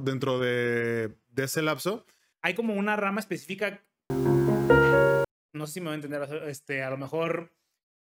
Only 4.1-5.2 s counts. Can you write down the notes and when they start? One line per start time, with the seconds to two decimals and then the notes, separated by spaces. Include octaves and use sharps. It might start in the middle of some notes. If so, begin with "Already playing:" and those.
Already playing: C#2 C3
4.25 C#2
4.48 G#3
4.70 C#3 A#4
4.92 G3 C#5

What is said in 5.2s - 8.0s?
no sé si me voy a entender, este, a lo mejor